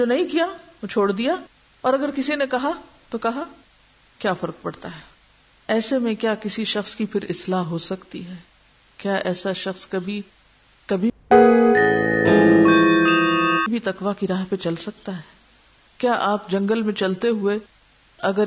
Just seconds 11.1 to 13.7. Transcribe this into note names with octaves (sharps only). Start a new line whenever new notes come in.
A#3 G#4 B4 F#5
A1 A6 A#6
E3 F3 G#3
C#6 G6
D#6 E7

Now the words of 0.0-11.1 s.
نہیں کیا وہ چھوڑ دیا، اور اگر کسی نے کہا تو کہا، کیا فرق پڑتا ہے؟ ایسے میں کیا کسی شخص کی پھر اصلاح ہو سکتی ہے؟ کیا ایسا شخص کبھی کبھی